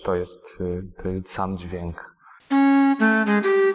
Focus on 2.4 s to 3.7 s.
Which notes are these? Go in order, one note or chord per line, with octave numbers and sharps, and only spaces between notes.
C#4
A3
G#3
G4